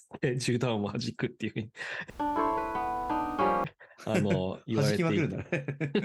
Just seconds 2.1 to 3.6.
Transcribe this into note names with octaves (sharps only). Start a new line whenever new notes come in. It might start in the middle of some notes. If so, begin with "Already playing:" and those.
D4
E4 A4 C5 C#5
B4
B3
D4 D#4
F3 G3 A#3 C#4